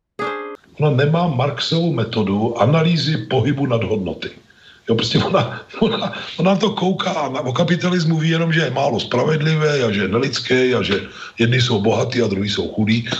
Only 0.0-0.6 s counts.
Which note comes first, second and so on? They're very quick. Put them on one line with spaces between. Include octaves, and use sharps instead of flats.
G#4 D4 C#4 C5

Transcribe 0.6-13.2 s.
ona nemá Marxovou metodu analýzy pohybu nad hodnoty. Jo, prostě ona, ona, ona to kouká a o kapitalismu ví jenom, že je málo spravedlivé a že je nelidské a že jedni jsou bohatí a druhý jsou chudí.